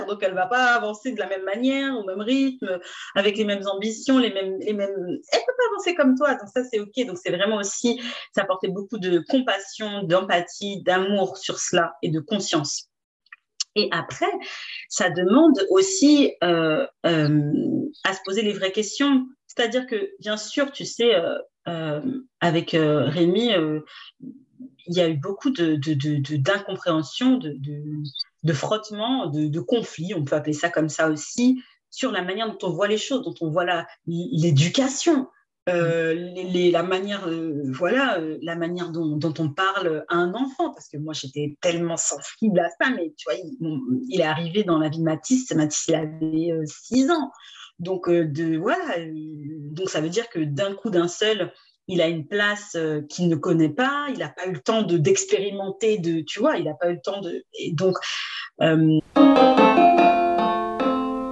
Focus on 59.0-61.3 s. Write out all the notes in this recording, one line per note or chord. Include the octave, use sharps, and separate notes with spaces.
C#4 D#4 C#5
C4 C5
A3 C4 A4
F4
A3 F4
A3
C4